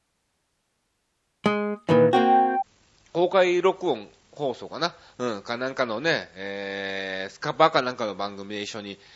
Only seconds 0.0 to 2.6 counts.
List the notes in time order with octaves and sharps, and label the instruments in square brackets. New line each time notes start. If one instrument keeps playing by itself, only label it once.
[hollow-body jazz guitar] G#3
[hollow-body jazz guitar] A#2 D#3 E3 [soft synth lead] B4
[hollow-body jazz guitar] A#3 C4 F#4 [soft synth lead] G5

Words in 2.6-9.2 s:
公開録音放送かな？うん、かなんかのね、えー、スカパーかなんかの番組で一緒に、